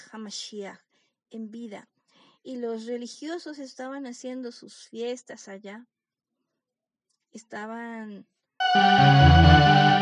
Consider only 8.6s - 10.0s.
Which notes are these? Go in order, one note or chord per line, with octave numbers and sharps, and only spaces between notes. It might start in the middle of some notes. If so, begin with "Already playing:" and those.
Already playing: F#5
G3
C#3
E2
D3 F#5
G3